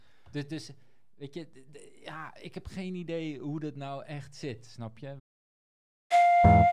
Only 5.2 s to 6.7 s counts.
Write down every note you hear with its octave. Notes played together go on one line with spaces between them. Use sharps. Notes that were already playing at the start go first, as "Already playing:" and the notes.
F5
E2 G#2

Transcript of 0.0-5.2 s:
Dus, dus weet je, ja, ik heb geen idee hoe dat nou echt zit, snap je?